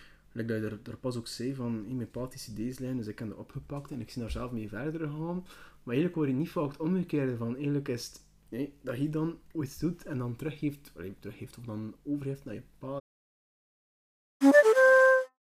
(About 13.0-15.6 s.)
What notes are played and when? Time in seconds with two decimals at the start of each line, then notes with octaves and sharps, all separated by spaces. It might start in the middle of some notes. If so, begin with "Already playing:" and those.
14.42 C#4
14.53 D5
14.64 A4
14.75 C5